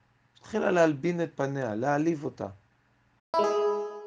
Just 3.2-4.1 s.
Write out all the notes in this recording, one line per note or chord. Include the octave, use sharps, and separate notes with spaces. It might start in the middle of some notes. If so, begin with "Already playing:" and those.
E4
G#3
G#4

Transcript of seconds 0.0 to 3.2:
התחילה להלבין את פניה, להעליב אותה.